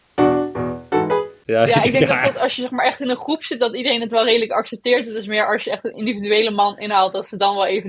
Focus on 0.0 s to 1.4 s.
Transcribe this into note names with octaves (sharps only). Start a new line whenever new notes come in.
E2 B2 D4 F#4
E2 B2
G#2 E3 F#4 A4
G#4 B4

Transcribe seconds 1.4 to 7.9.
Ja, ja, ik denk ja. dat, dat als je zeg maar, echt in een groep zit, dat iedereen het wel redelijk accepteert. Het is meer als je echt een individuele man inhaalt, dat ze dan wel even